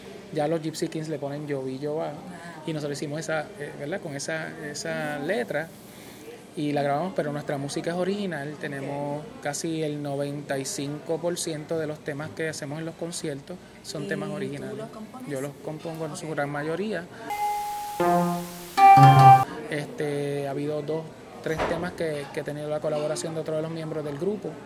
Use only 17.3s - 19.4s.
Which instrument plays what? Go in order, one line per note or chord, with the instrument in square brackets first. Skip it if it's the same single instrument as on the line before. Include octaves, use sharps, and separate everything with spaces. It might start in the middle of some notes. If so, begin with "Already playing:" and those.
Already playing: [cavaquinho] G#4
[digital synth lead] F3
[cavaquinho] G4
[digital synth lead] C#3 [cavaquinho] G4
[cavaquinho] F4
[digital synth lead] C3
[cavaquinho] G4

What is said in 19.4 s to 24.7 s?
Este, ha habido dos, tres temas que, que he tenido la colaboración de otros de los miembros del grupo.